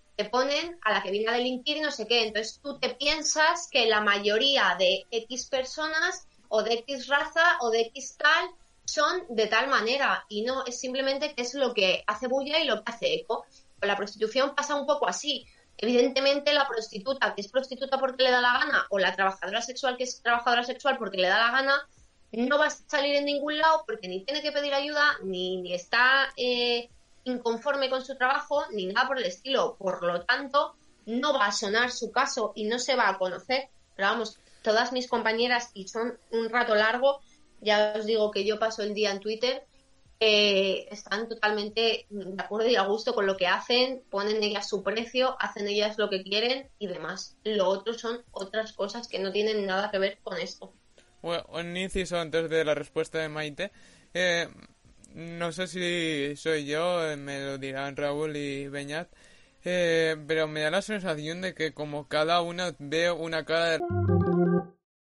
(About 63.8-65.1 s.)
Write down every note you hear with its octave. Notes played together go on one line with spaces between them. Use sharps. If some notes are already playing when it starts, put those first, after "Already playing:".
Already playing: F4
G2
F3 G4
G4
F3
F4
G4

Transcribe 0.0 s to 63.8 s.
te ponen a la que viene a delinquir y no sé qué. Entonces tú te piensas que la mayoría de X personas o de X raza o de X tal son de tal manera y no, es simplemente que es lo que hace bulla y lo que hace eco. La prostitución pasa un poco así. Evidentemente la prostituta que es prostituta porque le da la gana o la trabajadora sexual que es trabajadora sexual porque le da la gana no va a salir en ningún lado porque ni tiene que pedir ayuda ni, ni está eh, inconforme con su trabajo ni nada por el estilo. Por lo tanto, no va a sonar su caso y no se va a conocer. Pero vamos, todas mis compañeras, y son un rato largo, ya os digo que yo paso el día en Twitter, eh, están totalmente de acuerdo y a gusto con lo que hacen, ponen ellas su precio, hacen ellas lo que quieren y demás. Lo otro son otras cosas que no tienen nada que ver con esto. Bueno, un inciso antes de la respuesta de Maite. Eh, no sé si soy yo, eh, me lo dirán Raúl y Beñat, eh, pero me da la sensación de que como cada una ve una cara de